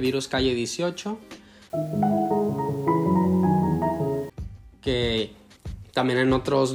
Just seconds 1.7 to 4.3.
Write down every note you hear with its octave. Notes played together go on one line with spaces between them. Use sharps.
D#3 E5
G#2
F#5
E4
G#3 A#5
C#3
A#5
C#3
E3 B5
F#2
A#5
F#2
D#3 G#5
E2 A#5
E4 A#5
C#3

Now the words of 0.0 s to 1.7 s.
virus calle 18,